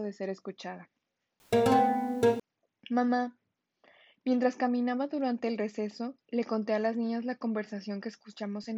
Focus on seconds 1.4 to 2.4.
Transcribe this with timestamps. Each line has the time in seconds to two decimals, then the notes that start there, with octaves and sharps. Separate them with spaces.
1.53 A#3
1.66 C4
1.72 B3
2.23 A#3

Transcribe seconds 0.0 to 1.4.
de ser escuchada.